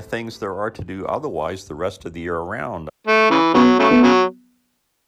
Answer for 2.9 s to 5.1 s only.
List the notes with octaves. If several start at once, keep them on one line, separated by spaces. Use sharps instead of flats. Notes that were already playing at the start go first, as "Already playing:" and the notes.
A3
C#3 E3
C#3 F#3 B3
C#3 F#3 A3
B3
C#3 F#3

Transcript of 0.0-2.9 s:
things there are to do otherwise the rest of the year around.